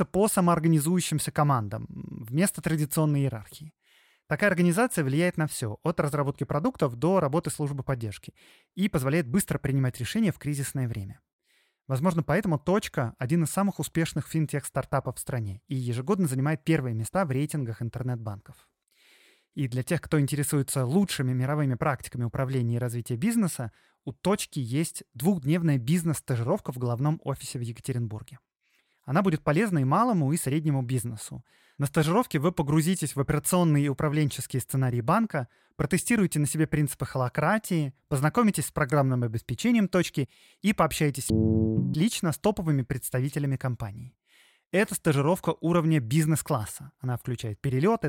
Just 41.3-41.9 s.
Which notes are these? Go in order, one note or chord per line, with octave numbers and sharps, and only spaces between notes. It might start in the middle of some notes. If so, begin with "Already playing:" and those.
Already playing: F#2 A2 D#3 A3
C3 F#3 C#4